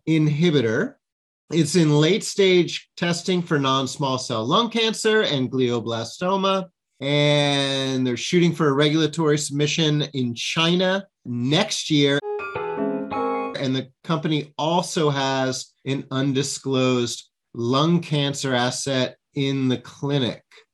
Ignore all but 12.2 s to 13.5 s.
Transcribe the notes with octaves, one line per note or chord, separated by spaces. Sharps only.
G#4
G4 D6 F6 D#7
E3 F#4 G#4 B4 F#5 A5 E6
G#3 C4 C#4 G#4 E5
G#3 C4 A#4 G#5 C#6 E6
F#5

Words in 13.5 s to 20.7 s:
And the company also has an undisclosed lung cancer asset in the clinic.